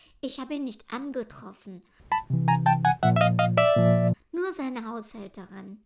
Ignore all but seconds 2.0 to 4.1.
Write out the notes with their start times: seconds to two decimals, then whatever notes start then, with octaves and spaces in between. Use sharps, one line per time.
2.12 A5 B5
2.30 C3 E3
2.48 G#5 A#5
2.66 G5 A5
2.85 F#5 G#5
3.03 A#2 F3 E5 F#5
3.16 E5
3.21 D#5 F5
3.39 D#5 F5
3.57 D5 E5
3.76 A#2 F3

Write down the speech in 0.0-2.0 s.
Ich habe ihn nicht angetroffen.